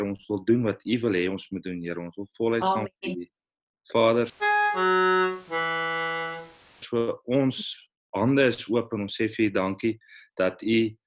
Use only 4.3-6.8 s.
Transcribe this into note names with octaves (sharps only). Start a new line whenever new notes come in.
G#4
F#3
E3